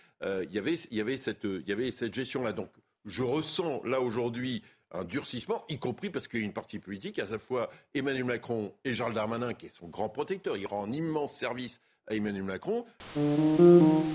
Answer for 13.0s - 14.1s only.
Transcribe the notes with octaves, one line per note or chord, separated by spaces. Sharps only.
D3
D#3
F3
D#3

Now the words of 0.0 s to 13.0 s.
euh, il, y avait, il, y avait cette, il y avait cette gestion-là. Donc je ressens là aujourd'hui un durcissement, y compris parce qu'il y a une partie politique, à la fois Emmanuel Macron et Charles Darmanin, qui est son grand protecteur. Il rend un immense service à Emmanuel Macron